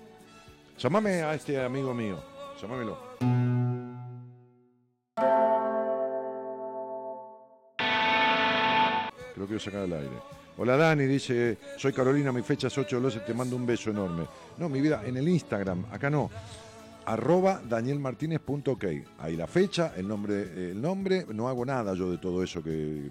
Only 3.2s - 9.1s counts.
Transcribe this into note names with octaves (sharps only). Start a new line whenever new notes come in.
B2
C3 A3
A3 B3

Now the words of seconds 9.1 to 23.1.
que lo quiero sacar al aire. Hola Dani, dice, soy Carolina, mi fecha es 8 de 12, te mando un beso enorme. No, mi vida, en el Instagram, acá no. Arroba danielmartinez.ok. Ahí la fecha, el nombre, el nombre, no hago nada yo de todo eso que